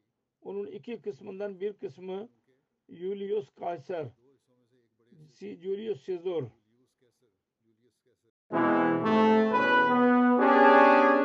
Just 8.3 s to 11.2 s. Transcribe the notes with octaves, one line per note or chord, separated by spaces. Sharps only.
B2 E3 G#3 C4 E4
G#2 C3 A3
E2 B2 C#4 B4
B3
B3 C#4 D4 G4 G#4